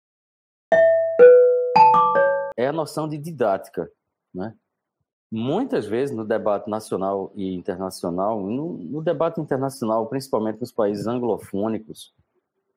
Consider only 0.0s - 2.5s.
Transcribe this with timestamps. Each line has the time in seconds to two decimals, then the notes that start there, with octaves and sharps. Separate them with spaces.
0.72 E5
1.19 B4
1.76 A5
1.94 D6
2.15 C#5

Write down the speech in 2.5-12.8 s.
é a noção de didática. Né? Muitas vezes no debate nacional e internacional, no, no debate internacional, principalmente nos países anglofônicos,